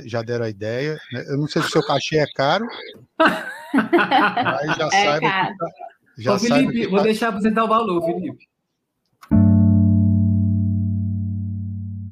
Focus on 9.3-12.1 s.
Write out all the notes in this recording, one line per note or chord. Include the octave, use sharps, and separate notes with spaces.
G2 F#3 A3 D4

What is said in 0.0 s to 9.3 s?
Já deram a ideia. Né? Eu não sei se o seu cachê é caro. Mas já é saiba. Caro. Tá, já Ô, Felipe, vou tá... deixar você dar o valor, Felipe.